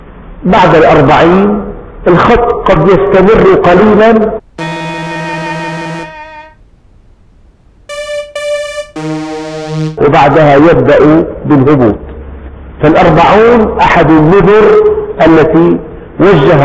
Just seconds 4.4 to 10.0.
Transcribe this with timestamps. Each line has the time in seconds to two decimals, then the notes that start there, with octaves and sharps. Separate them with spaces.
4.59 E3 D#4
7.89 D5
8.35 D5
8.96 D#3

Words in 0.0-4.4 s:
بعد الأربعين الخط قد يستمر قليلا